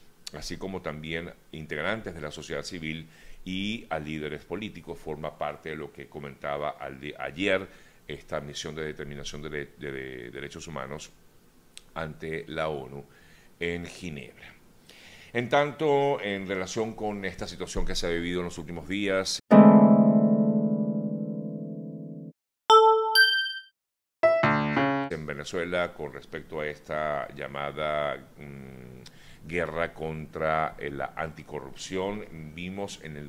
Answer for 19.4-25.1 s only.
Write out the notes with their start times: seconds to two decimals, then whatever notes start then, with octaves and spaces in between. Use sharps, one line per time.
19.50 D3 E3 G#3 A3 C4
22.70 A4
23.15 G6
24.23 E5
24.43 D2
24.77 C#3